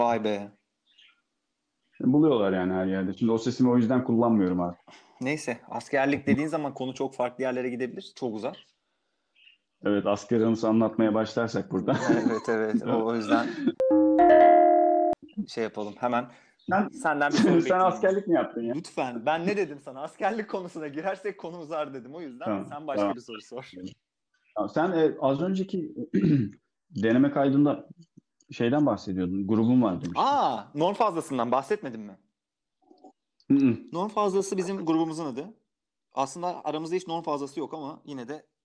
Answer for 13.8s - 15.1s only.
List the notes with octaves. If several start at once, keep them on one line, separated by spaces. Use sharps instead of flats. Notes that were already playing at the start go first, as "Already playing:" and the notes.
Already playing: C5
D#4
F4 F5
D#5
F5